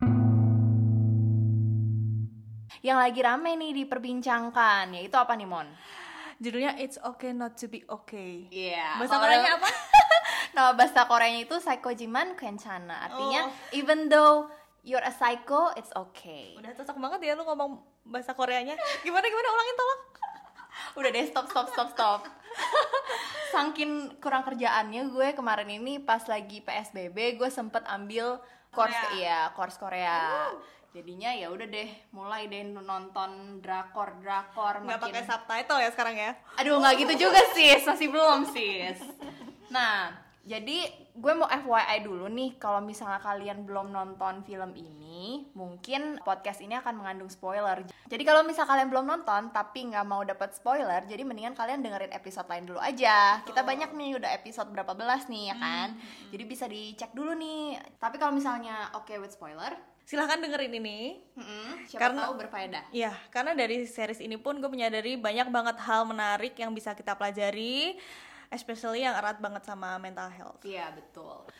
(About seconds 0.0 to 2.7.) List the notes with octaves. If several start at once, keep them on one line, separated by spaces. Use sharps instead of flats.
A2 B3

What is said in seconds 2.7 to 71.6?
yang lagi rame nih diperbincangkan. Yaitu apa nih, Mon? Judulnya It's Okay Not to Be Okay. Iya. Bahasa kalau Koreanya apa? Nama bahasa Koreanya itu Psychojiman Kenchana. Artinya Oh. even though you're a psycho, it's okay. Udah cocok banget ya lu ngomong bahasa Koreanya. Gimana gimana ulangin tolong. Udah deh stop stop stop stop. Sangkin kurang kerjaannya gue kemarin ini pas lagi PSBB gue sempet ambil course Korea. iya course Korea. Jadinya ya udah deh mulai deh nonton drakor drakor Nggak makin- pakai subtitle ya sekarang ya? Aduh nggak gitu juga sis, masih belum sis. Nah, jadi gue mau FYI dulu nih, kalau misalnya kalian belum nonton film ini, mungkin podcast ini akan mengandung spoiler. Jadi kalau misal kalian belum nonton tapi nggak mau dapat spoiler, jadi mendingan kalian dengerin episode lain dulu aja. Kita banyak nih udah episode berapa belas nih ya kan, jadi bisa dicek dulu nih. Tapi kalau misalnya oke with spoiler, Silahkan dengerin ini. mm-mm, siapa Karena- tahu berfaedah. Iya, karena dari series ini pun gue menyadari banyak banget hal menarik yang bisa kita pelajari, especially yang erat banget sama mental health. Iya betul.